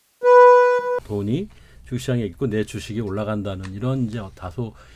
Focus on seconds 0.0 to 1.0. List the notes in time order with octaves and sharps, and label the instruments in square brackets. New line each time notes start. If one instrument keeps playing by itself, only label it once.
[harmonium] B4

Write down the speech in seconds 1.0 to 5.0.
돈이 주식시장에 있고 내 주식이 올라간다는 이런 이제 다소